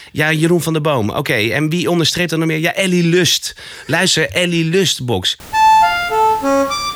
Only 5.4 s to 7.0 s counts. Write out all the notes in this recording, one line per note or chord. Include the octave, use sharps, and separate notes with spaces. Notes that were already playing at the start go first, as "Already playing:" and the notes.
A5
F5
A4
C#4
D6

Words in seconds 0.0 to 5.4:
Ja, Jeroen van der Boom. Oké. En wie onderstreept dan nog meer? Ja, Ellie Lust. Luister, Ellie Lustbox.